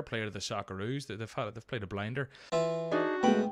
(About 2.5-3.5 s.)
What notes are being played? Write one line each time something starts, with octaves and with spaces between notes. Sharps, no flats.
E3 F4 E5
D4 D#4 F#4 G#4
B2 G#3 A3 G5 B5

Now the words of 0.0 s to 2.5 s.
play to the Socceroos. They've had they've played a blinder.